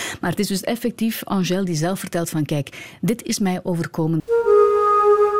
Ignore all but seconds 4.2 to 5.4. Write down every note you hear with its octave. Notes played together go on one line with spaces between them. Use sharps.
A#4
G#4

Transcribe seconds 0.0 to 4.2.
Maar het is dus effectief Angèle die zelf vertelt van kijk, dit is mij overkomen